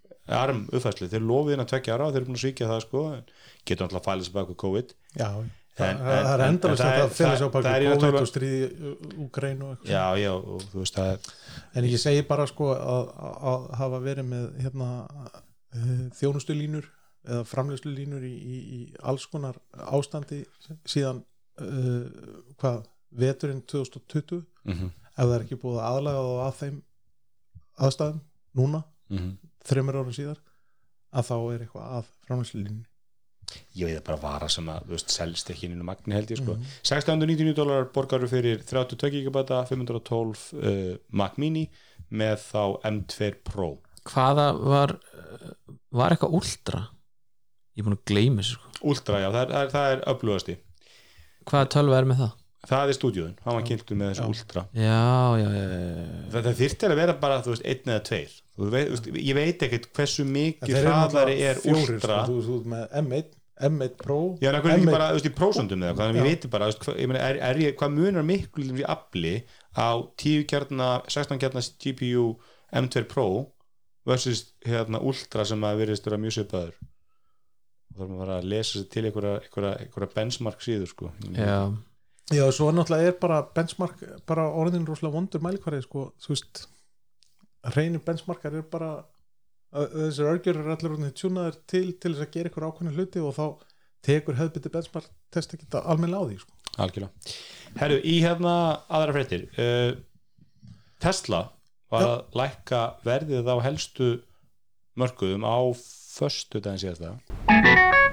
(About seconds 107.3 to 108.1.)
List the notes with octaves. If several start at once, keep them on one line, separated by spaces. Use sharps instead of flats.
G2 A3 G#5
F2 B2 F#4 A4 B4
F#4
C#5